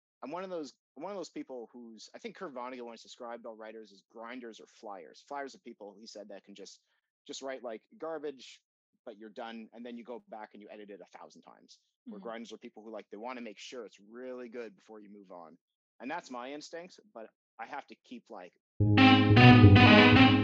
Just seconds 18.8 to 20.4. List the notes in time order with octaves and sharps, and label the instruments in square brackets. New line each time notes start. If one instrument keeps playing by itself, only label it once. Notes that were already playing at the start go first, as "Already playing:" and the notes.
Already playing: [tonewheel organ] G#2
[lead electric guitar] C4
[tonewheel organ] B2 [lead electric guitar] B3
[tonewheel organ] G#2
G2
[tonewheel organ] G#2 [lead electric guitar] B3
[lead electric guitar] G#3
B3
[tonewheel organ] G#2 [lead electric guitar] C4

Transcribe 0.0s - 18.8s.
I'm one of those one of those people who's I think Kurt Vonnegut once described all writers as grinders or flyers. Flyers are people he said that can just just write like garbage, but you're done, and then you go back and you edit it a thousand times. Mm-hmm. Where grinders are people who like they want to make sure it's really good before you move on, and that's my instinct. But I have to keep like